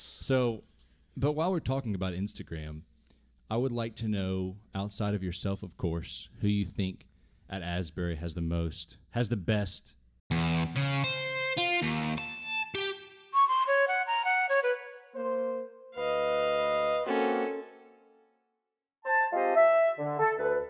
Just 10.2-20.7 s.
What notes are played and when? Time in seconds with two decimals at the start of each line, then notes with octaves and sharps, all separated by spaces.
10.31 E2
10.76 C#3
11.04 C5
11.58 F4
11.82 D#2
12.18 A5
12.75 G4
13.34 C#6
13.48 C6
13.67 C#5
13.88 F#5
14.07 A#5
14.25 F#5
14.49 C#5
14.63 B4
15.15 A#3 C5
15.96 D2 B4 D#5 F5
17.06 A#3 C4 C#4 F#4 A4
19.06 C5 A5
19.33 G#3 C4 F4 G4 C5 D#5
19.56 E5
19.99 D3
20.19 A4
20.39 D2 B4